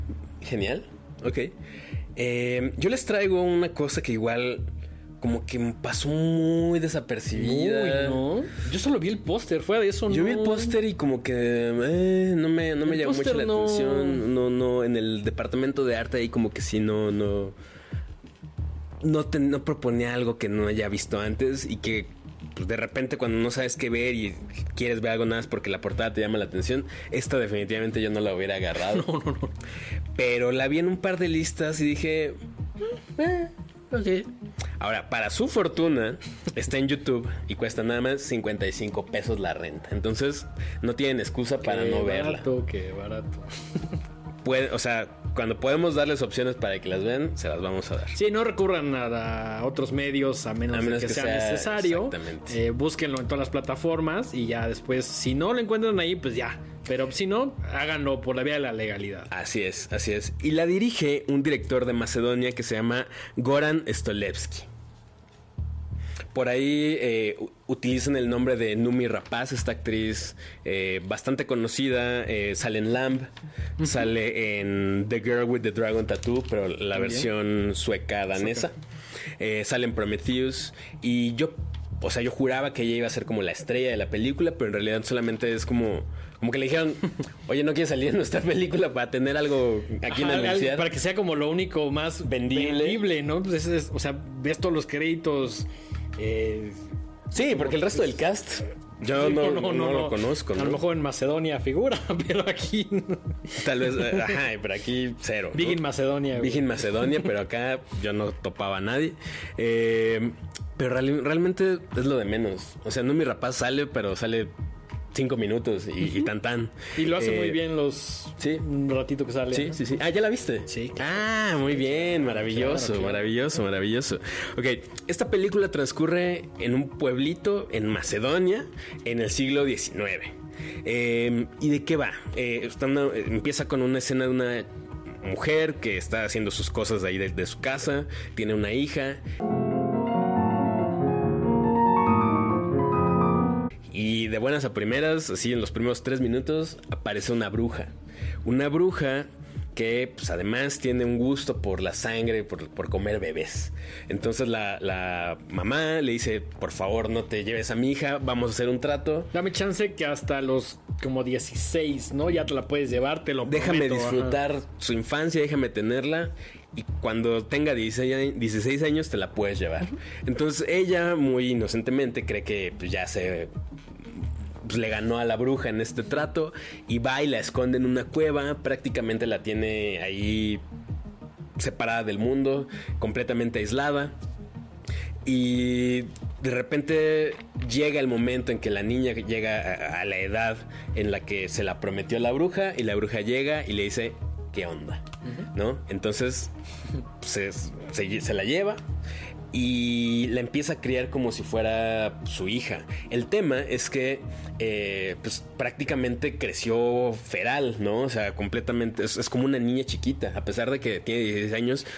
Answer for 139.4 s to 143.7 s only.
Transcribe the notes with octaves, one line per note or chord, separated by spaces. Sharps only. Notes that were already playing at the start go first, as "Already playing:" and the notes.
Already playing: F3 G#3 A3 F5 F#5
C3 E5
C4 F5
A#3 E5
F5
F#3
F#5
A2 A5
F5
C#4
E5
F3 F5
F#5
C#3
G#5
D#2
A#3
A#3 A5
A#5
F#3 A5
C#6
A2 D#6
D6
D#4
C#6
F3 C#6
C#3
B5
F2 D#6
D#6
A#3
D6
B3